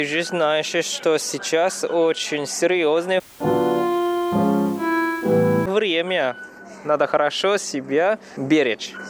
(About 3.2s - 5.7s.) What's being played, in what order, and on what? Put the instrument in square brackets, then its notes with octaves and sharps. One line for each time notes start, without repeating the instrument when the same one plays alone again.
[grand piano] D3 F#3 B3 D4 [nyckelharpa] F4
[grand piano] G#2 F3 G#3 C#4
[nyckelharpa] E4
[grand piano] A2 E3 G3 B3 [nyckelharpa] E4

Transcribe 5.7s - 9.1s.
время. Надо хорошо себя беречь.